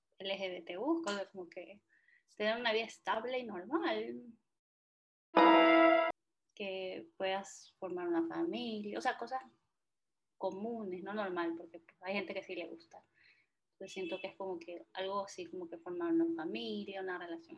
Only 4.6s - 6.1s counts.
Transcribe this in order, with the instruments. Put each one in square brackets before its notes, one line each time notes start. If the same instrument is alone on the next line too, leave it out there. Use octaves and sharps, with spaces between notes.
[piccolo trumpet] E4 [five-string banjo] B4 A#5 [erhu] F5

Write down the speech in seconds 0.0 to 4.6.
LGBT busca, o sea, como que tener una vida estable y normal,